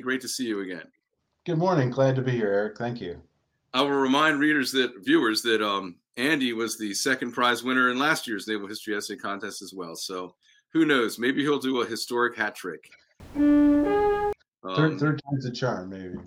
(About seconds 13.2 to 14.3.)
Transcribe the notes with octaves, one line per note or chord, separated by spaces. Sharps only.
D4
G#4